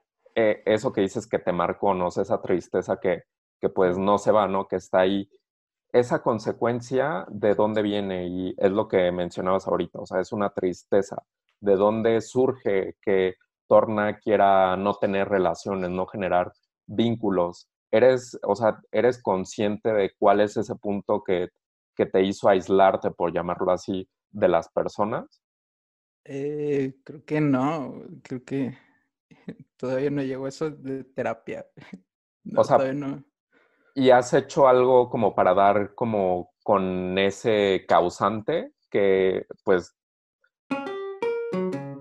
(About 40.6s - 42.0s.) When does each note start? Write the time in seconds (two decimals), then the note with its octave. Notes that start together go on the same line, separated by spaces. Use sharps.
40.71 C#4
40.86 G4
41.22 A#4
41.53 F#3
41.73 C#3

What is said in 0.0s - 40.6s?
e, eso que dices que te marcó, ¿no? esa tristeza que, que pues no se va, ¿no? Que está ahí. Esa consecuencia, ¿de dónde viene? Y es lo que mencionabas ahorita, o sea, es una tristeza. ¿De dónde surge que Torna quiera no tener relaciones, no generar vínculos? eres, o sea, eres consciente de cuál es ese punto que, que te hizo aislarte, por llamarlo así, de las personas? Eh, creo que no, creo que todavía no llegó eso de terapia. o sea, no. ¿y has hecho algo como para dar como con ese causante que pues